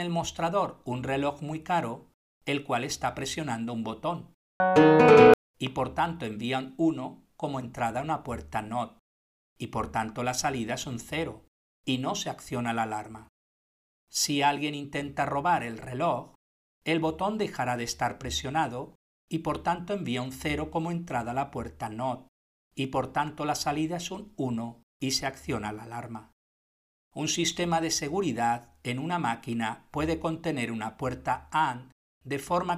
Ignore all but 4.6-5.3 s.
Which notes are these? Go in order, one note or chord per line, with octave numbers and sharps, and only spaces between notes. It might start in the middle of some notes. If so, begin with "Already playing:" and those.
Already playing: F#3 F#4
D#3 D#4
B3
A3
B2 B3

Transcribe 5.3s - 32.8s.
y por tanto envían 1 como entrada a una puerta NOT, y por tanto la salida es un 0, y no se acciona la alarma. Si alguien intenta robar el reloj, el botón dejará de estar presionado y por tanto envía un 0 como entrada a la puerta NOT, y por tanto la salida es un 1 y se acciona la alarma. Un sistema de seguridad en una máquina puede contener una puerta AND de forma